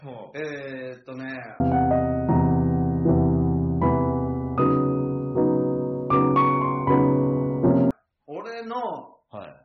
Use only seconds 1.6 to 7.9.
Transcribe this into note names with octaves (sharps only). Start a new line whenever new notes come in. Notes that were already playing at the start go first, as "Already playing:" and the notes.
Already playing: E2 C3 E3 F5
F#5
D#5
E2 C3 E3 A#5
E2 C3 E3
E2 C3 E3 B5
C#3 F#3 B3 D#4 D#6
C#3 F#3 B3 D#4
C#3 F#3 B3 D#4 D6
C#6
C6
C#3 F#3 B3 D#4 B5
C3 F3 A#3 C#4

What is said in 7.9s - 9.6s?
俺の、はい。